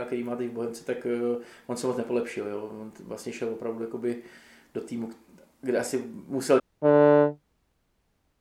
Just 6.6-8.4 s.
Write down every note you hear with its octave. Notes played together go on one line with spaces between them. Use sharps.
D3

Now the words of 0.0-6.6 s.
a který má teď v Bohemce, tak eh, on se moc nepolepšil. Jo. On vlastně šel opravdu jakoby do týmu, kde asi musel